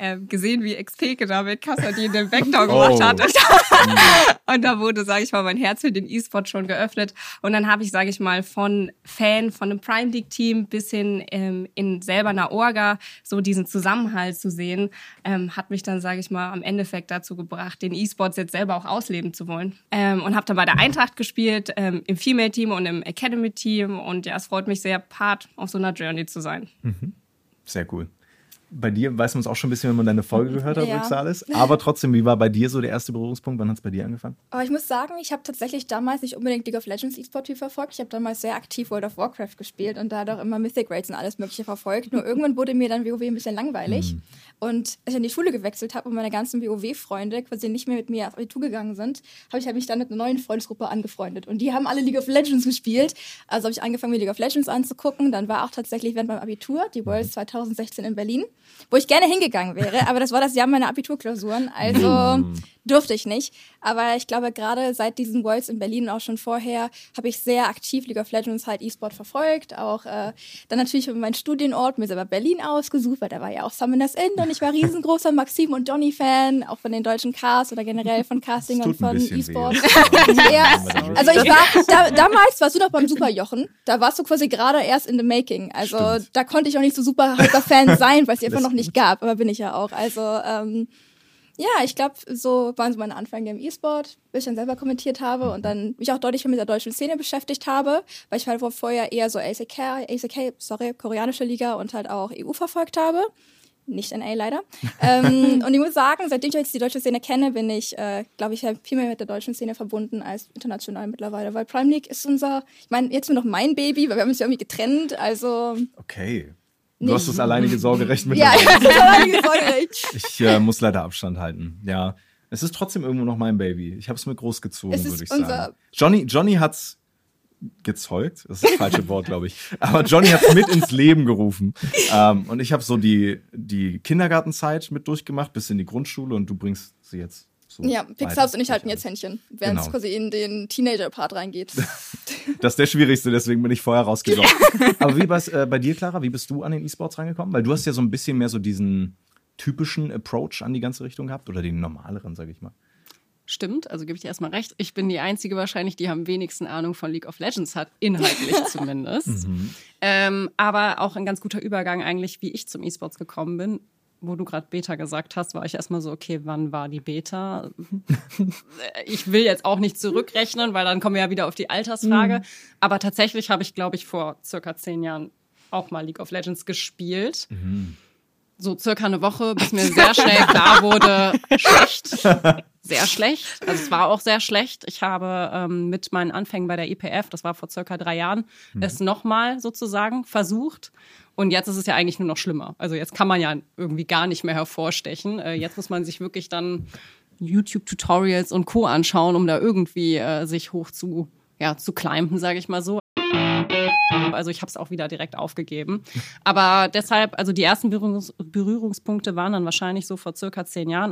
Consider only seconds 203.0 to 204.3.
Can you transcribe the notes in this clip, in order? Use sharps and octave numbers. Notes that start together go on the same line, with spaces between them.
F4
A2 E3
F#4 C#5
G#5
D#3 E3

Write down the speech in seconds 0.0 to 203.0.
äh, gesehen, wie Xpeke da mit Kassadin den gemacht oh. hat. Und, und da wurde, sag ich mal, mein Herz für den E-Sport schon geöffnet. Und dann habe ich, sag ich mal, von Fan, von einem Prime League Team bis hin ähm, in selber einer Orga so diesen Zusammenhalt zu sehen, ähm, hat mich dann, sage ich mal, am Endeffekt dazu gebracht, den E-Sports jetzt selber auch ausleben zu wollen. Ähm, und habe dann bei der Eintracht gespielt, ähm, im Female-Team und im Academy-Team. Und ja, es freut mich sehr, Part auf so einer Journey zu sein. Mhm. Sehr cool bei dir weiß man es auch schon ein bisschen, wenn man deine Folge gehört hat, ja. Aber trotzdem, wie war bei dir so der erste Berührungspunkt? Wann hat es bei dir angefangen? Aber ich muss sagen, ich habe tatsächlich damals nicht unbedingt League of Legends E-Sport verfolgt. Ich habe damals sehr aktiv World of Warcraft gespielt und da auch immer Mythic Rates und alles Mögliche verfolgt. Nur irgendwann wurde mir dann WoW ein bisschen langweilig. Mhm. Und als ich in die Schule gewechselt habe und meine ganzen WoW-Freunde quasi nicht mehr mit mir auf Abitur gegangen sind, habe ich hab mich dann mit einer neuen Freundesgruppe angefreundet. Und die haben alle League of Legends gespielt. Also habe ich angefangen, mir League of Legends anzugucken. Dann war auch tatsächlich während meinem Abitur die Worlds 2016 in Berlin, wo ich gerne hingegangen wäre. Aber das war das Jahr meiner Abiturklausuren. Also mm. Durfte ich nicht. Aber ich glaube, gerade seit diesen Worlds in Berlin und auch schon vorher habe ich sehr aktiv League of Legends halt E-Sport verfolgt. Auch äh, dann natürlich mein Studienort mir selber Berlin ausgesucht, weil da war ja auch Summoners End und ich war riesengroßer Maxim und Donny-Fan, auch von den deutschen Cars oder generell von Casting und von E-Sport. ja, also ich war, da, damals warst du noch beim Superjochen, da warst du quasi gerade erst in the making. Also Stimmt. da konnte ich auch nicht so super Fan sein, weil es die einfach noch nicht gab, aber bin ich ja auch. Also ähm, ja, ich glaube, so waren so meine Anfänge im E-Sport, bis ich dann selber kommentiert habe und dann mich auch deutlich mit der deutschen Szene beschäftigt habe, weil ich halt vorher eher so ACK, ACK, sorry, koreanische Liga und halt auch EU verfolgt habe nicht NA leider. ähm, und ich muss sagen, seitdem ich jetzt die deutsche Szene kenne, bin ich, äh, glaube ich, viel mehr mit der deutschen Szene verbunden als international mittlerweile. Weil Prime League ist unser, ich meine, jetzt nur noch mein Baby, weil wir haben uns ja irgendwie getrennt. Also. Okay. Du nee. hast das alleinige Sorgerecht mit. ja, ich das alleinige Sorgerecht. Ich äh, muss leider Abstand halten. Ja. Es ist trotzdem irgendwo noch mein Baby. Ich habe es mir großgezogen, würde ich sagen. Johnny, Johnny hat's gezeugt, das ist das falsche Wort, glaube ich. Aber Johnny hat mit ins Leben gerufen. Ähm, und ich habe so die, die Kindergartenzeit mit durchgemacht, bis in die Grundschule und du bringst sie jetzt so. Ja, Pixels und ich halten jetzt Händchen, während es genau. quasi in den Teenager-Part reingeht. das ist der schwierigste, deswegen bin ich vorher rausgegangen. Aber wie war äh, bei dir, Clara? Wie bist du an den E-Sports reingekommen? Weil du hast ja so ein bisschen mehr so diesen typischen Approach an die ganze Richtung gehabt oder den normaleren, sage ich mal? Stimmt, also gebe ich dir erstmal recht. Ich bin die Einzige wahrscheinlich, die am wenigsten Ahnung von League of Legends hat, inhaltlich zumindest. Mhm. Ähm, aber auch ein ganz guter Übergang eigentlich, wie ich zum E-Sports gekommen bin. Wo du gerade Beta gesagt hast, war ich erstmal so, okay, wann war die Beta? ich will jetzt auch nicht zurückrechnen, weil dann kommen wir ja wieder auf die Altersfrage. Mhm. Aber tatsächlich habe ich, glaube ich, vor circa zehn Jahren auch mal League of Legends gespielt. Mhm so circa eine Woche, bis mir sehr schnell klar wurde, schlecht, sehr schlecht. Also es war auch sehr schlecht. Ich habe ähm, mit meinen Anfängen bei der IPF, das war vor circa drei Jahren, mhm. es nochmal sozusagen versucht. Und jetzt ist es ja eigentlich nur noch schlimmer. Also jetzt kann man ja irgendwie gar nicht mehr hervorstechen. Äh, jetzt muss man sich wirklich dann YouTube-Tutorials und Co. anschauen, um da irgendwie äh, sich hoch zu ja, zu climben, sage ich mal so.